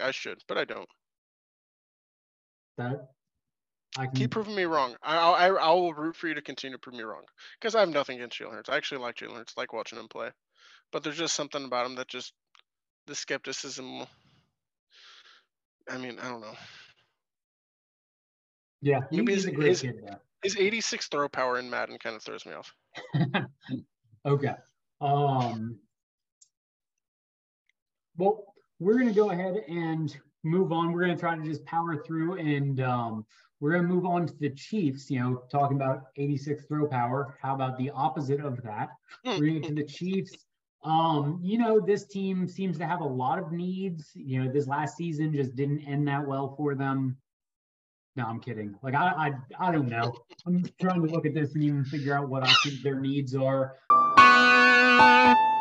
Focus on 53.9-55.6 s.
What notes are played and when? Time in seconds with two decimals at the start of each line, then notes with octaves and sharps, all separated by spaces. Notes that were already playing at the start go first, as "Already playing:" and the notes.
Already playing: D6
54.17 B3 C#6
54.99 A5
55.25 A5